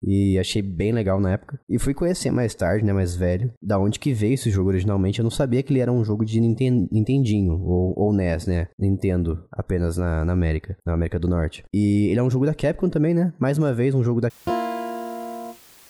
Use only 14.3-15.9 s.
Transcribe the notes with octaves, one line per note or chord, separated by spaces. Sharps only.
A#3 E4 F4